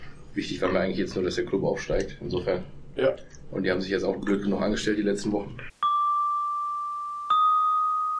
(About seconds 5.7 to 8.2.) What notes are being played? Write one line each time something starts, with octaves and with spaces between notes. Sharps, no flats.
D6
D#6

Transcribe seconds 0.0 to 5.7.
Wichtig war mir eigentlich jetzt nur, dass der Club aufsteigt, insofern. Ja. Und die haben sich jetzt auch blöd genug angestellt die letzten Wochen.